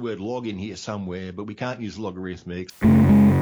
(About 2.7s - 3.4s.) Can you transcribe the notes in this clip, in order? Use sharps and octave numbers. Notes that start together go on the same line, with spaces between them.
F#2 C#3 A3
G#3